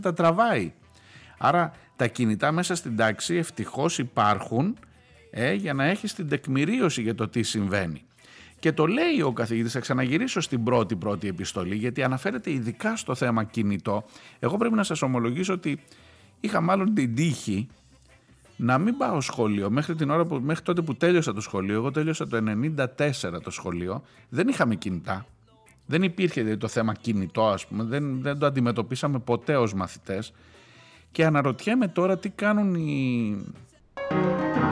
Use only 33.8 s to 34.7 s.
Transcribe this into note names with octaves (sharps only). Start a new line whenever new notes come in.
C#5
D#3 F#3
C5
D#4 A5
F1 A2 D#3 B3 A5